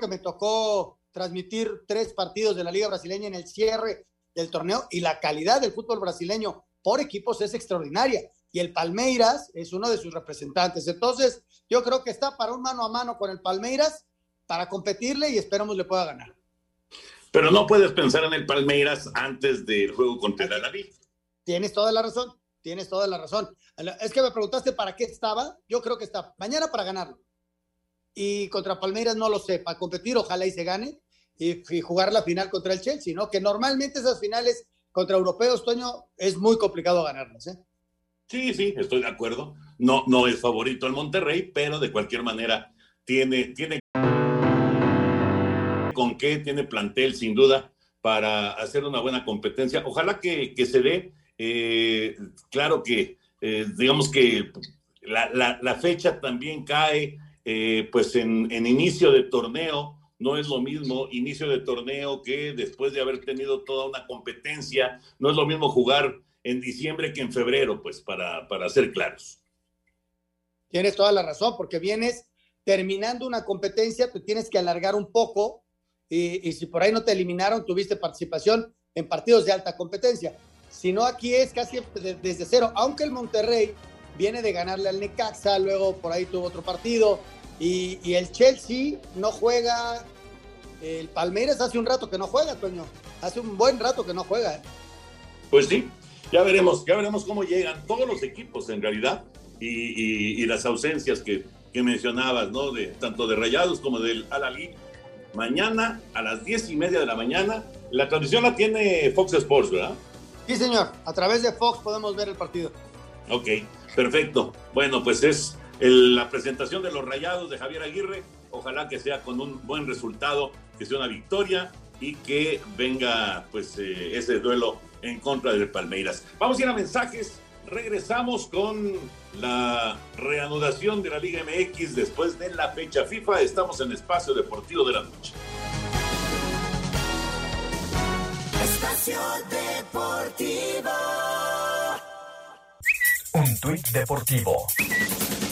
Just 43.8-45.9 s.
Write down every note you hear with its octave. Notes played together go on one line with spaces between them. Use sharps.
C3
B2 D3
A2 C3
G2 B2
G2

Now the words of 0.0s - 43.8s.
que me tocó transmitir tres partidos de la Liga Brasileña en el cierre del torneo y la calidad del fútbol brasileño por equipos es extraordinaria. Y el Palmeiras es uno de sus representantes. Entonces, yo creo que está para un mano a mano con el Palmeiras para competirle y esperamos le pueda ganar. Pero no puedes pensar en el Palmeiras antes del juego contra el Alaví. Tienes toda la razón, tienes toda la razón. Es que me preguntaste para qué estaba. Yo creo que está mañana para ganarlo. Y contra Palmeiras no lo sé, para competir, ojalá y se gane y, jugar la final contra el Chelsea, ¿no? Que normalmente esas finales contra europeos, Toño, es muy complicado ganarlas, ¿eh? Sí, sí, estoy de acuerdo. No, no es favorito el Monterrey, pero de cualquier manera tiene, tiene